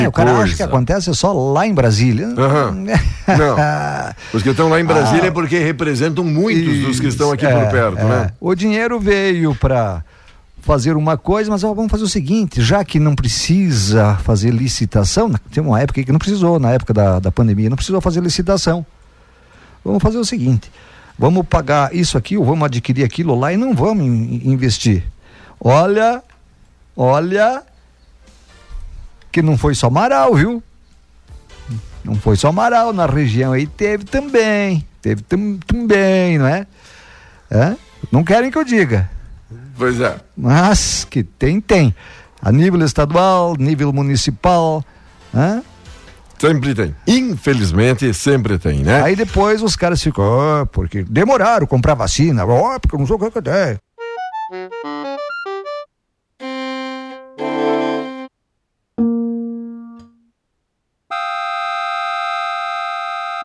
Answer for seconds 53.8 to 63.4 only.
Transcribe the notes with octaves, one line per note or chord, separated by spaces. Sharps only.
A#4
F#5
A5
F#3
A#4
D3
C#4
D5
F6
G4
D5
C4
D3 C4 E4 A4
A#3
F5 G5 D#6 E6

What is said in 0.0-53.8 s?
Que o cara acha coisa. que acontece só lá em Brasília. Aham. Não. Os que estão lá em Brasília é porque representam muitos dos que estão aqui Ah. Isso, por é, perto, é. né? O dinheiro veio para fazer uma coisa, mas ó, vamos fazer o seguinte, já que não precisa fazer licitação, tem uma época que não precisou, na época da, da pandemia, não precisou fazer licitação. Vamos fazer o seguinte, vamos pagar isso aqui, ou vamos adquirir aquilo lá e não vamos in- investir. Olha, olha, que não foi só Marau, viu? Não foi só Marau, na região aí teve também, teve tam- também, não é? É? Não querem que eu diga, Pois é. mas que tem, tem. A nível estadual, nível municipal, né? Sempre tem. Infelizmente, sempre tem, né? Aí depois os caras ficam, "Ah, porque demoraram comprar vacina, ó, porque não sou o que que é.